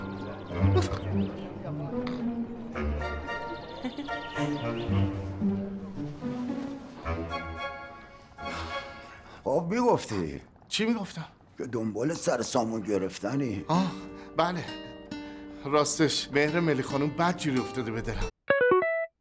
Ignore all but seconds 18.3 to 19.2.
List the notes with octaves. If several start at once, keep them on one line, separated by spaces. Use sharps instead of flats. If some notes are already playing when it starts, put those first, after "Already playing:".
C#5
B4
F#4
E5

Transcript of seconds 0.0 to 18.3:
می‌گفتی چی می‌گفتم؟ که دنبال سر سامون گرفتنی. آه بله. راستش مهر ملی خانم بد جوری افتاده به دلم.